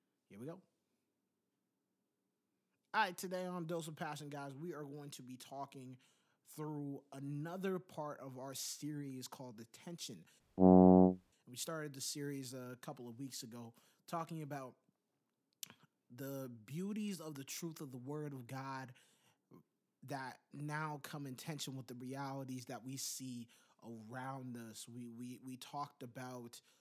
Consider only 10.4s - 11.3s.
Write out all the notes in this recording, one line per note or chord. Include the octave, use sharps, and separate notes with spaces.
F#2